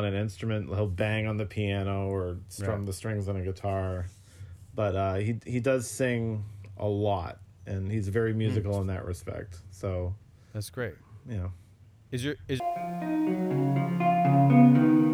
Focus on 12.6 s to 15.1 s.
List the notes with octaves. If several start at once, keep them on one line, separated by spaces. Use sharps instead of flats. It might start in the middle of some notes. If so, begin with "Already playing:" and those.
Already playing: F4
F3
D#4
F#3
C#3
F3
F4
C#3
B3
D#3